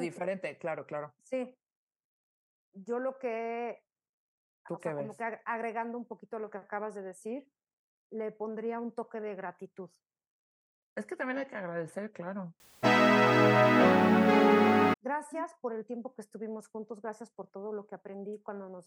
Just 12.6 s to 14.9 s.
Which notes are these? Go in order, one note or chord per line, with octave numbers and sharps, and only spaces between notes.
B2 G#3 B3 D#4 E5
E5
G#2 F#3 A3 C#4 F#4
G#4